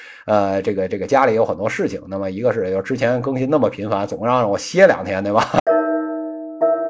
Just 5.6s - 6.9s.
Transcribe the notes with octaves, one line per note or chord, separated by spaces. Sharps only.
D#4 A#4 C#5 E5
E4 A#4 C#5 E5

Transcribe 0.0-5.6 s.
呃这个这个家里有很多事情，那么一个是就之前更新那么频繁，总让我歇两天，对吧？